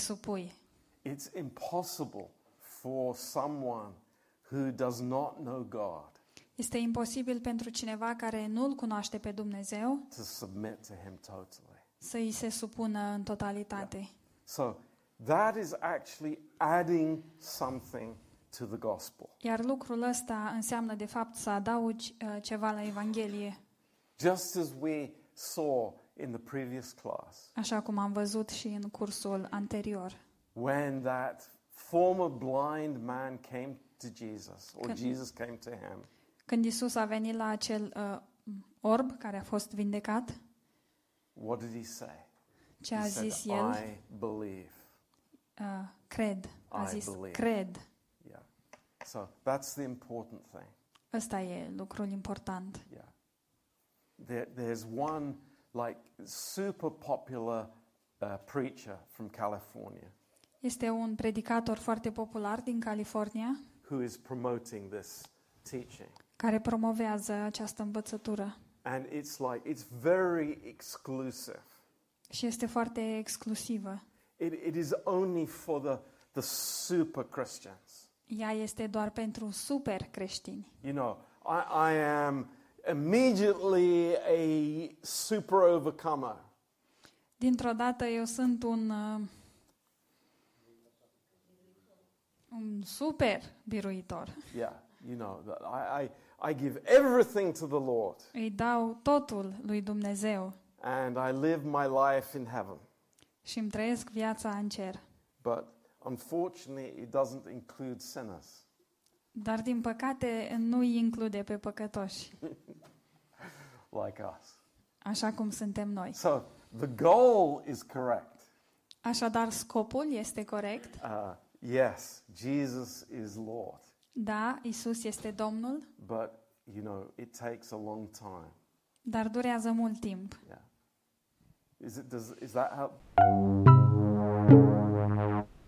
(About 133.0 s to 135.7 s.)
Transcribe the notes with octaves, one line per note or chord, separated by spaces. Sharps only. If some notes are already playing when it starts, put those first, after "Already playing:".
G2 F5 F#5
G#2 C3 B5 E6
C3 C#4 A4